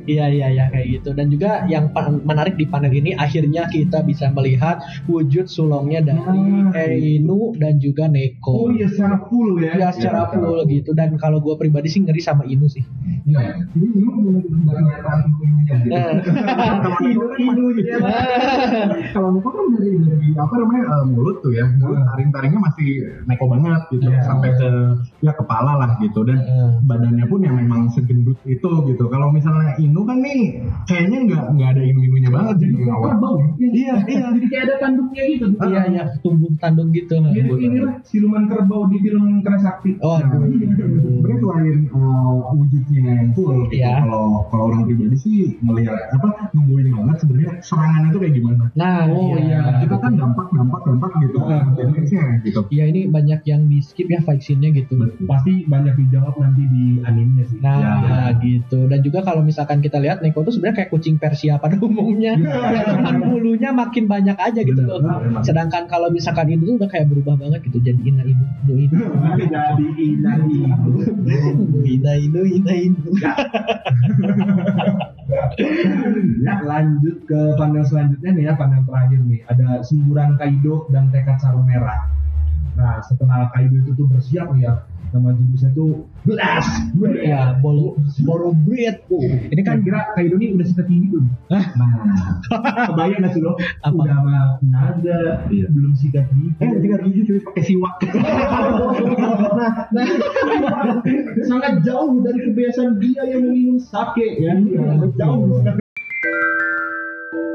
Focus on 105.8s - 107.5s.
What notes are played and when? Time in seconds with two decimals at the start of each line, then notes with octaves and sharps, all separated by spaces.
105.97 D7
106.10 C7
106.23 E4 B4 D5 G6 B6
106.33 F6
106.42 E6 G6
106.59 F6 A6
106.73 F6
106.78 E6 G6
107.32 E4 B4 D5